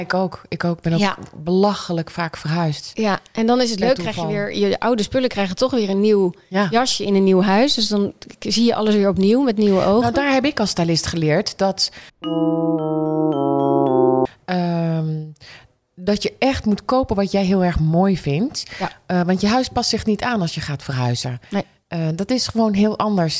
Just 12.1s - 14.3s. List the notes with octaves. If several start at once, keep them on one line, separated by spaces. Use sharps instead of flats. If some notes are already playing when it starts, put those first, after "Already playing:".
E3 D#4
D#3 E4
F4
C#3 E4
F4
C3 F#4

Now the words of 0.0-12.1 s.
ik ook. Ik ook. ben ook Ja. belachelijk vaak verhuisd. Ja, en dan is het leuk, krijg je weer, je oude spullen krijgen toch weer een nieuw Ja. jasje in een nieuw huis. Dus dan zie je alles weer opnieuw met nieuwe ogen. Nou, daar heb ik als stylist geleerd dat,